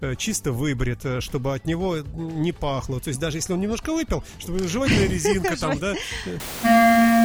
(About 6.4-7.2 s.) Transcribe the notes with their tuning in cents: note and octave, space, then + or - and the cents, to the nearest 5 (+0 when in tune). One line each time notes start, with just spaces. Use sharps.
A#3 -20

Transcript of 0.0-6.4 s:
чисто выбрит, чтобы от него не пахло. То есть даже если он немножко выпил, чтобы жевательная резинка там, да?